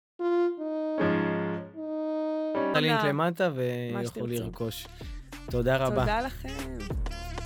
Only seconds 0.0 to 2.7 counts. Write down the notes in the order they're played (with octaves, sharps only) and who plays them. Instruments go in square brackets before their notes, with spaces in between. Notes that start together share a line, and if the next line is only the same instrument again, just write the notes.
[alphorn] F4
D#4
[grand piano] G#2 F3 G#3 C#4
[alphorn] D#4
[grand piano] G3 C#4